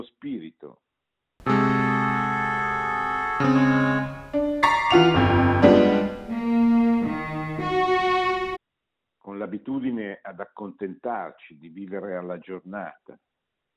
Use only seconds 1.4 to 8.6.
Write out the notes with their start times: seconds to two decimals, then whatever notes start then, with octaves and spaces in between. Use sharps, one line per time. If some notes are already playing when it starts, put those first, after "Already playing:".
1.46 C3 G#3 F#4 G#4 A4
3.40 C#3 C4
3.54 G#3 C#5
4.33 D4
4.63 A#5 C#6 D6 A6 B6 C7
4.90 E3 F4 F#5 F7
5.14 G1 F2
5.62 F3 G3 G#3 B3 D4
6.29 A#3
7.05 D#3
7.62 F#4